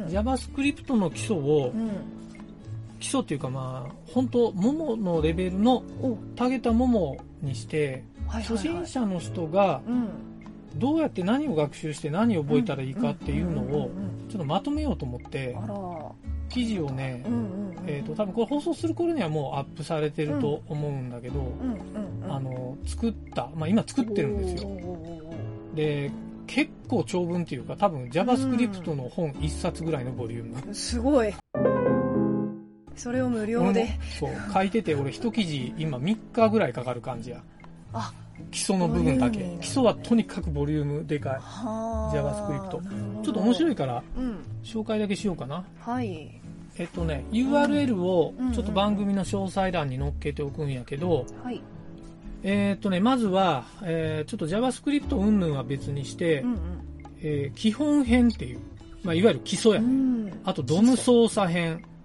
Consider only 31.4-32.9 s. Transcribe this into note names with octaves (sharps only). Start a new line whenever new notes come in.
E2 C3 G#3 D5
C5
B4
E2 C3 G#3 C5
C3 E3 G#3